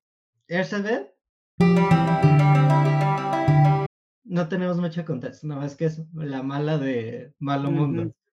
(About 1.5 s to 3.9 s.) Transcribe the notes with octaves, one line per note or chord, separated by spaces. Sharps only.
F3 G4
G3
E3 C4
E4
D3 G4
G3
C4
E4
G4
G3
C4
E4
D3 G4
G3